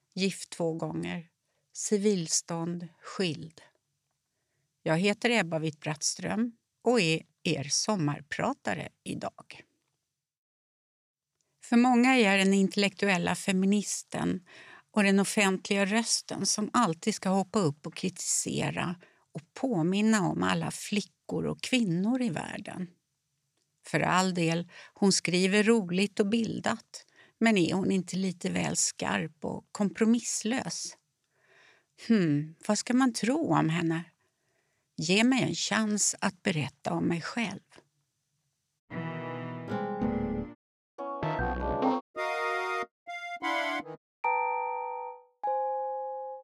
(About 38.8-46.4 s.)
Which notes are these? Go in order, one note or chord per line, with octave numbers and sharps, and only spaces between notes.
B2 D#3 E3
G3 G#3 C4
D1 A#2 A3 B3 D4
B3 C#4 E4
D#3 D#4 F4 E5 A5
B1 F3 B3 C4 G6
C#3 G#3 D4 B4
C4 A4 C#5 F5 G5 A#5
F#4 A#4 D#5 F5 D#6
F5
D4 E4 F5 F#5 B5 C6
D#3 E3
B4 G5 A5 A#5 D#6 D7
C5 G#5